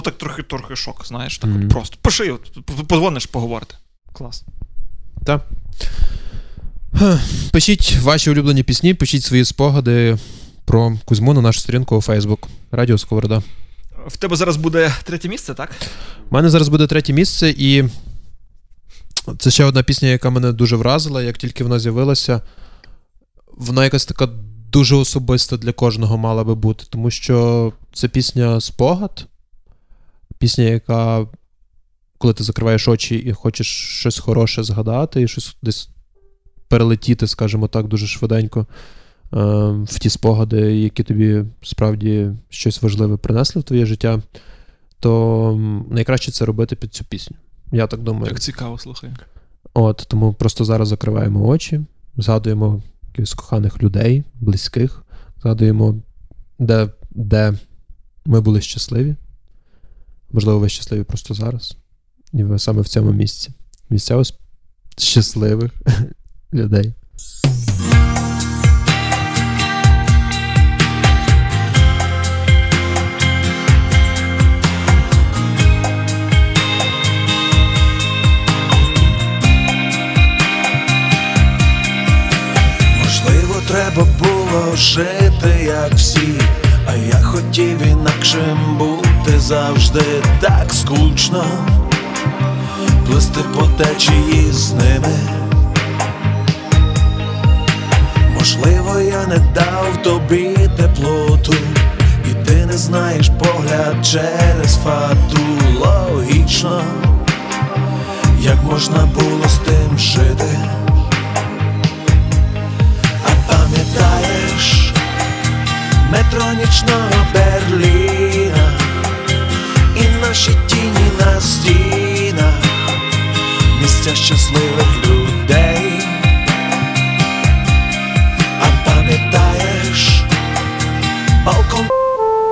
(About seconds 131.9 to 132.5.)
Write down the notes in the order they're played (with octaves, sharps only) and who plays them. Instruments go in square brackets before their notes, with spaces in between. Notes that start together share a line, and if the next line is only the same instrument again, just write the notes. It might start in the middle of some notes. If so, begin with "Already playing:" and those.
Already playing: [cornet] C5
A4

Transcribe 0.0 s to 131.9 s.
так трохи трохи шок, знаєш, так Мгм. от просто. Пиши, от, позвониш, поговорити. Клас. Так. Пишіть ваші улюблені пісні, пишіть свої спогади про Кузьму на нашу сторінку у Facebook. Радіо Сковорода. В тебе зараз буде третє місце, так? У мене зараз буде третє місце, і це ще одна пісня, яка мене дуже вразила. Як тільки вона з'явилася, вона якась така дуже особиста для кожного мала би бути, тому що це пісня спогад, пісня, яка, коли ти закриваєш очі і хочеш щось хороше згадати, і щось десь перелетіти, скажімо так, дуже швиденько. е, В ті спогади, які тобі справді щось важливе принесли в твоє життя, то найкраще це робити під цю пісню. Я так думаю. Так цікаво, слухай. От, тому просто зараз закриваємо очі, згадуємо якихось коханих людей, близьких, згадуємо, де, де ми були щасливі. Можливо, ви щасливі просто зараз. І саме в цьому місці. Місця щасливих людей. Можливо, треба було жити, як всі, а я хотів інакшим бути завжди так скучно, плисти по течії з ними. Можливо, я не дав тобі теплоту, і ти не знаєш погляд через фату логічно, як можна було з тим жити. А пам'ятаєш метро нічного Берліна і наші тіні на стінах місця щасливих людей. А пам'ятаєш, балкон